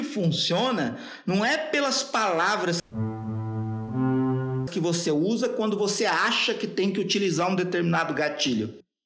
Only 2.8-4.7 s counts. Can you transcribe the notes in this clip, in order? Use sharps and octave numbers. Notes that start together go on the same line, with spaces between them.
A2
A2
C3